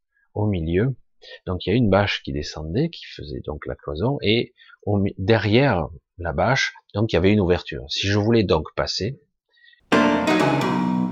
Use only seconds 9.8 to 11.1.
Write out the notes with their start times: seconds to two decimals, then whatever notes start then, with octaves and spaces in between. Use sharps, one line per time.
9.92 B1 F2 A3 A#3 D4 C5
10.27 F#3 D#4
10.40 C#2 D3 E3
10.61 B1